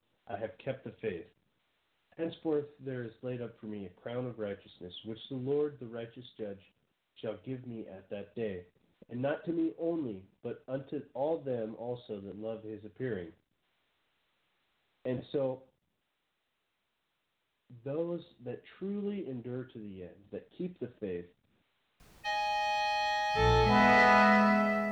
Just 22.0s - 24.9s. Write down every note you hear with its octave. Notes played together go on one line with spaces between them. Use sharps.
D#5 G#5
A#1 A4
G#3 B3 E5